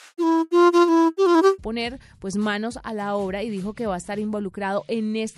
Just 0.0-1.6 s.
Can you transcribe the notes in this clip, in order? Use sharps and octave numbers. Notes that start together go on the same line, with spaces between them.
F4
E4
F4
F4
F4
E4
G4
F4
E4
G4